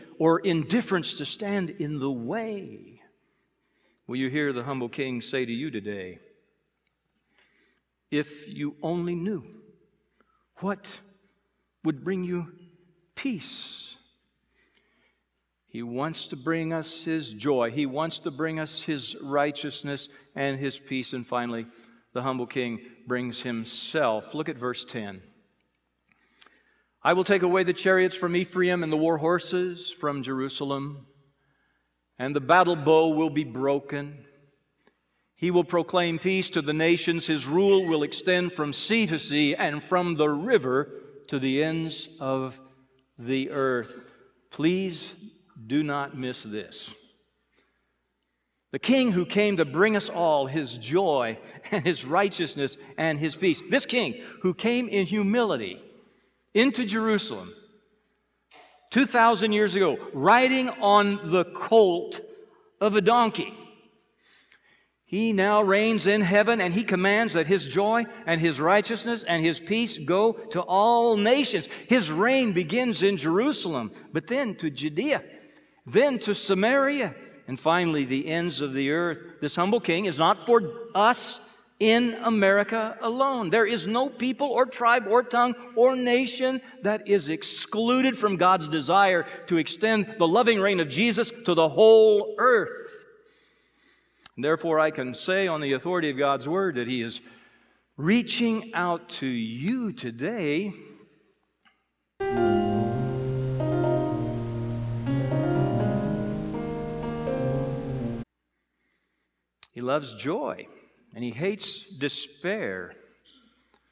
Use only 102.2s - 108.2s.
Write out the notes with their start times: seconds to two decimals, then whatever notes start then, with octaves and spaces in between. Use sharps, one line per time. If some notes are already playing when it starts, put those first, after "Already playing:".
Already playing: G4
102.29 A#2
102.37 F4
102.45 G#2
102.62 G#2
102.78 A#2
102.95 C3
103.60 D#4
103.72 F4
103.84 D#4
104.09 A#2
105.06 C3 C#4
105.19 C4
105.31 C#3 D#4
105.43 F4
105.55 C3 G3
105.72 A#2
105.80 G#3
105.88 C3
106.05 D#3
106.28 D#3
106.54 A#3
107.03 A#3
107.27 C4
107.40 C3
107.52 C#3
107.84 C3
108.01 A#2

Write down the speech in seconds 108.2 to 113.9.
He loves joy and He hates despair